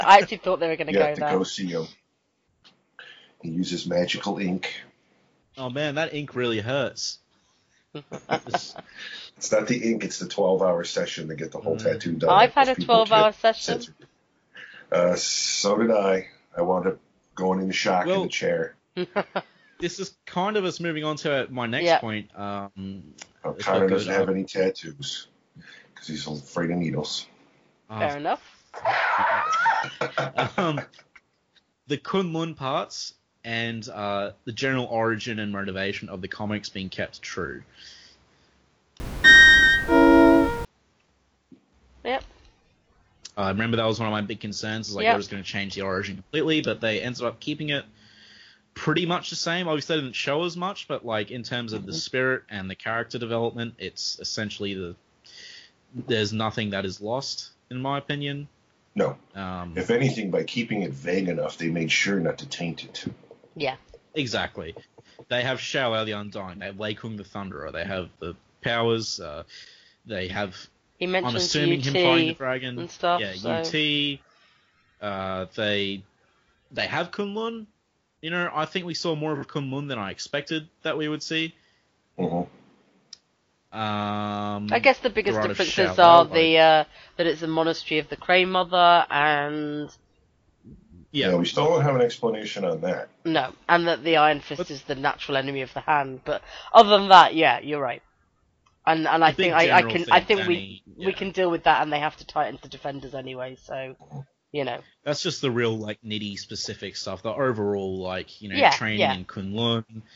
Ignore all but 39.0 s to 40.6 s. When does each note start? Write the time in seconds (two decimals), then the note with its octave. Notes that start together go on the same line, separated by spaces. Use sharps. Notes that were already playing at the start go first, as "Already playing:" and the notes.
39.25 G6 A#6
39.89 C#4 E4 A#4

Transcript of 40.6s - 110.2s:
Yep. I remember that was one of my big concerns. Is like Yep. they was going to change the origin completely, but they ended up keeping it pretty much the same. Obviously, they didn't show as much, but like in terms of the spirit and the character development, it's essentially the there's nothing that is lost, in my opinion. No, Um, if anything, by keeping it vague enough, they made sure not to taint it. Yeah. Exactly. They have Shou-Lao the Undying. They have Lei Kung the Thunderer. They have the powers. Uh, they have. He I'm assuming Yu-Ti him fighting the dragon. and stuff. yeah, so. Yu-Ti. Uh, they they have K'un-Lun. You know, I think we saw more of K'un-Lun than I expected that we would see. hmm Um, I guess the biggest differences Shao are Lao, the uh, that it's a monastery of the Crane Mother, and Yeah. yeah, we still don't have an explanation on that. no, and that the Iron Fist But- is the natural enemy of the hand. But other than that, yeah, you're right. And and I The big think I, I can thing, I think we Danny, we yeah. can deal with that, and they have to tighten the defenders anyway. So, you know, that's just the real like nitty specific stuff. The overall like you know Yeah, training yeah. in K'un-Lun.